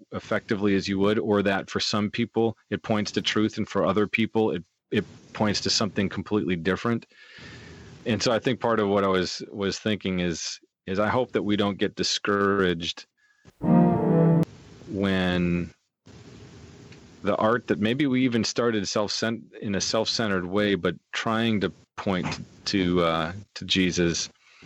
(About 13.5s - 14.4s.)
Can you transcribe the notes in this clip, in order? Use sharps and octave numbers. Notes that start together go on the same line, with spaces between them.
D#3 F3 G3 A#3
D3 E3 G3